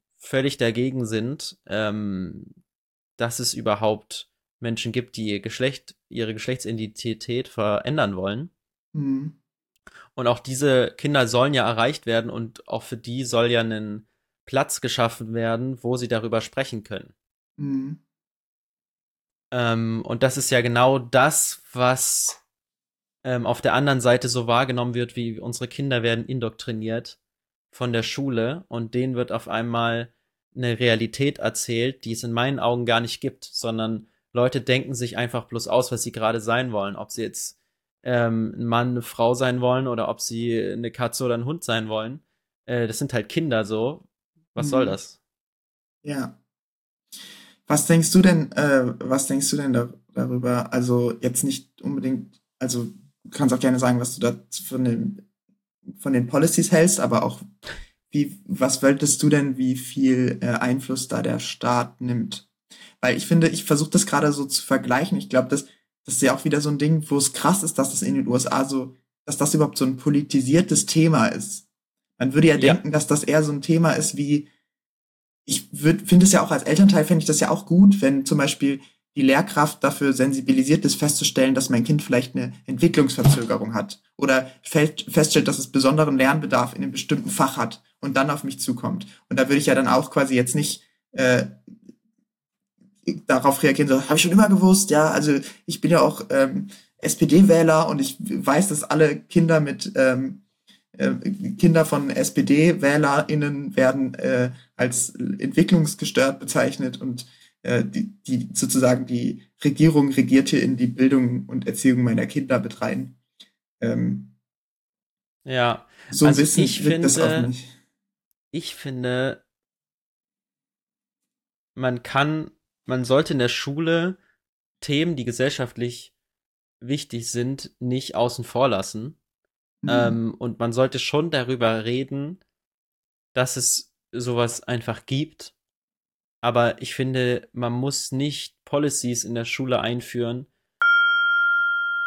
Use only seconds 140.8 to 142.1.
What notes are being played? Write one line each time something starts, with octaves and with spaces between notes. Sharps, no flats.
F6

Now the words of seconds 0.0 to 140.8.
völlig dagegen sind, ähm, dass es überhaupt Menschen gibt, die ihr Geschlecht, ihre Geschlechtsidentität verändern wollen. Mhm. Und auch diese Kinder sollen ja erreicht werden und auch für die soll ja ein Platz geschaffen werden, wo sie darüber sprechen können. Mhm. Ähm, und das ist ja genau das, was ähm, auf der anderen Seite so wahrgenommen wird, wie unsere Kinder werden indoktriniert von der Schule und denen wird auf einmal eine Realität erzählt, die es in meinen Augen gar nicht gibt, sondern Leute denken sich einfach bloß aus, was sie gerade sein wollen. Ob sie jetzt ähm, ein Mann, eine Frau sein wollen oder ob sie eine Katze oder ein Hund sein wollen. Äh, das sind halt Kinder so. Was mhm. soll das? Ja. Was denkst du denn, äh, was denkst du denn da, darüber? Also jetzt nicht unbedingt, also du kannst auch gerne sagen, was du da von den, von den Policies hältst, aber auch wie, was wolltest du denn, wie viel äh, Einfluss da der Staat nimmt? Weil ich finde, ich versuche das gerade so zu vergleichen. Ich glaube, dass das ist ja auch wieder so ein Ding, wo es krass ist, dass das in den USA so, dass das überhaupt so ein politisiertes Thema ist. Man würde ja, ja. denken, dass das eher so ein Thema ist wie, ich finde es ja auch als Elternteil, fände ich das ja auch gut, wenn zum Beispiel die Lehrkraft dafür sensibilisiert ist, festzustellen, dass mein Kind vielleicht eine Entwicklungsverzögerung hat oder feststellt, dass es besonderen Lernbedarf in einem bestimmten Fach hat und dann auf mich zukommt. Und da würde ich ja dann auch quasi jetzt nicht äh, darauf reagieren, so, habe ich schon immer gewusst, ja, also ich bin ja auch ähm, SPD-Wähler und ich weiß, dass alle Kinder mit ähm, äh, Kinder von SPD-WählerInnen werden äh, als entwicklungsgestört bezeichnet und äh, die, die sozusagen die Regierung regiert hier in die Bildung und Erziehung meiner Kinder betreiben. Ähm, ja, so also ein bisschen ich finde, das auf mich. Ich finde, man kann man sollte in der Schule Themen, die gesellschaftlich wichtig sind, nicht außen vor lassen. Mhm. Ähm, und man sollte schon darüber reden, dass es sowas einfach gibt. Aber ich finde, man muss nicht Policies in der Schule einführen,